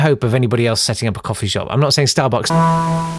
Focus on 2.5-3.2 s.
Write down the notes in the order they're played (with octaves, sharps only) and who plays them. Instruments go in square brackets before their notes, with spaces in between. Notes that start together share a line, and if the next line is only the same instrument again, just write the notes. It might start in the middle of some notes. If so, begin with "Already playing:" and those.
Already playing: [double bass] E3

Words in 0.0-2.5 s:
hope of anybody else setting up a coffee shop. I'm not saying Starbucks